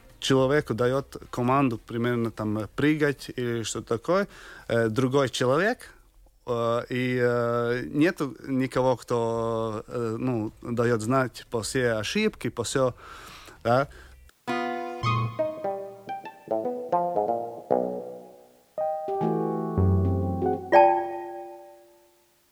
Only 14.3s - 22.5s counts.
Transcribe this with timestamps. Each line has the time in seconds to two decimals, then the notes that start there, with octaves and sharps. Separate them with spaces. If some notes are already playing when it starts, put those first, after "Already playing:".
14.48 B3 F4
15.03 A#2 G#3 C6 C#6 D#6
15.39 D#4
15.64 G3
16.09 G5
16.25 A5
16.51 A2
16.65 B3
16.92 F3
17.16 G#2
17.28 A#2
17.71 B1
18.78 D#5 G5
19.08 G4
19.21 E3 A3 F#4 G#5
19.78 F#2 G4
20.05 C4
20.42 C4 F#4 G#4 F#5
20.72 F4 D5 G5 A5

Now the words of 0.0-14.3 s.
человеку дает команду примерно там прыгать или что-то такое, э, другой человек, э, и э, нет никого, кто ну, дает знать по все ошибки, по все, да,